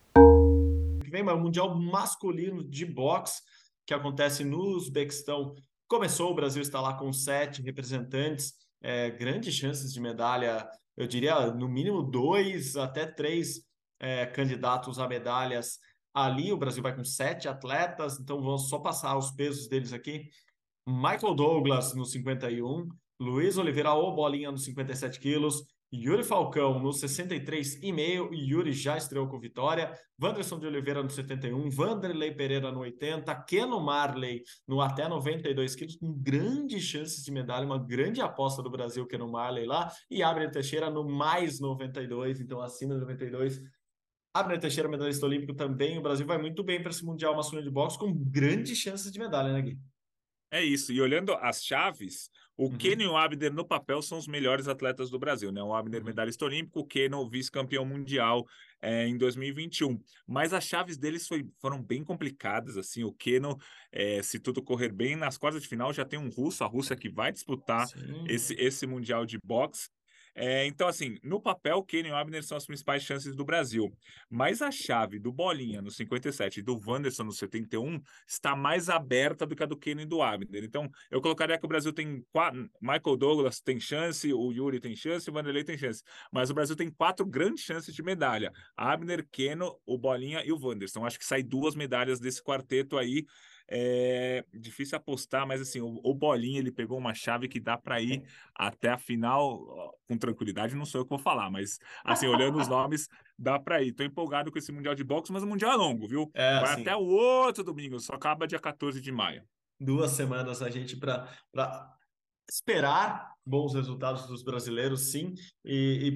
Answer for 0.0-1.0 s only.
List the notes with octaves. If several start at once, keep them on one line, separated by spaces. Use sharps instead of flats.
D#2 C#4 A#4 G#5 A#5 G6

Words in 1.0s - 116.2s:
que vem, mas o Mundial Masculino de Boxe, que acontece no Uzbequistão, começou. O Brasil está lá com sete representantes, é, grandes chances de medalha, eu diria no mínimo dois até três é, candidatos a medalhas ali. O Brasil vai com sete atletas, então vamos só passar os pesos deles aqui. Michael Douglas no 51, Luiz Oliveira ou Bolinha nos 57 quilos, Yuri Falcão no 63,5, Yuri já estreou com vitória, Wanderson de Oliveira no 71, Vanderlei Pereira no 80, Keno Marley no até 92 quilos, com grandes chances de medalha, uma grande aposta do Brasil, Keno Marley lá, e Abner Teixeira no mais 92, então acima de 92, Abner Teixeira, medalhista olímpico também. O Brasil vai muito bem para esse Mundial Masculino de Boxe, com grandes chances de medalha, né, Gui? É isso. E olhando as chaves, o uhum. Kenny e o Abner no papel são os melhores atletas do Brasil, né? O Abner, uhum. medalhista olímpico, o Kenny, vice-campeão mundial é, em 2021. Mas as chaves deles foi, foram bem complicadas, assim. O Keno, é, se tudo correr bem, nas quartas de final já tem um russo, a Rússia que vai disputar esse, esse Mundial de Boxe. É, então, assim, no papel, Kenny e Abner são as principais chances do Brasil. Mas a chave do Bolinha no 57 e do Wanderson no 71 está mais aberta do que a do Kenny e do Abner. Então, eu colocaria que o Brasil tem quatro. Michael Douglas tem chance, o Yuri tem chance, o Vanderlei tem chance. Mas o Brasil tem quatro grandes chances de medalha: Abner, Keno, o Bolinha e o Wanderson. Acho que sai duas medalhas desse quarteto aí. É difícil apostar, mas assim, o, o Bolinha ele pegou uma chave que dá para ir até a final com tranquilidade. Não sou eu que vou falar, mas assim, olhando os nomes, dá para ir. Tô empolgado com esse Mundial de Boxe, mas o Mundial é longo, viu? É, Vai assim, até o outro domingo, só acaba dia 14 de maio. Duas semanas a gente para esperar bons resultados dos brasileiros, sim, e, e